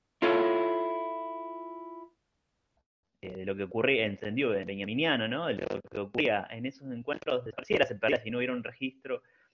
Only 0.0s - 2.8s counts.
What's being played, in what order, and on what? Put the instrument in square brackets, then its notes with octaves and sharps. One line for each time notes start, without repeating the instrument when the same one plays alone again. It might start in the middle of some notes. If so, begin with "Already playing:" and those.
[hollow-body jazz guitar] E4 F4 A4 C#5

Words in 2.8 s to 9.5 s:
eh, de lo que ocurría en sentido de benjaminiano, ¿no? De lo que ocurría en esos encuentros desapareciera, se perdía si no hubiera un registro.